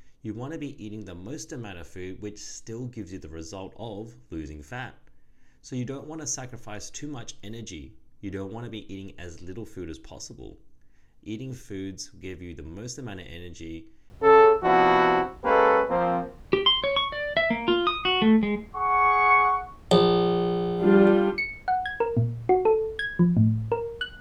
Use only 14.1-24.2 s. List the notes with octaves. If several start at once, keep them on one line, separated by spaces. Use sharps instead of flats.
C#3 A4
C3 F3 B3 D4 E4 F#4
G#3 A#3 C#4 G4 A4 B4
F3 A#3 C4
G4
C6
C#5
C#6
D5
E5
A#3
F4
D#6
F#4
A3
G#3
G#4 F#5 C#6
A#1
G3 D4 F4
C#7
F#5
G#6
A#4
A#2
F#4
A4
G#6
F3
A2
A#4
F#6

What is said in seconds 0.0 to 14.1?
you want to be eating the most amount of food which still gives you the result of losing fat. So, you don't want to sacrifice too much energy. You don't want to be eating as little food as possible. Eating foods give you the most amount of energy